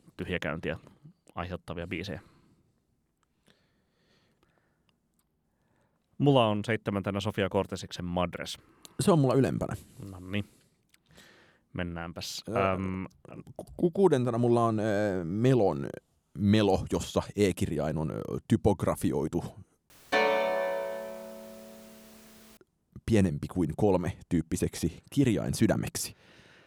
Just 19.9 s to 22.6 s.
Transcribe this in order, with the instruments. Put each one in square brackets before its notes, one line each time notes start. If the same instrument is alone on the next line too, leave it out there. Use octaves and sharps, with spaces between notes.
[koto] F#3 A3 A4 B4 D5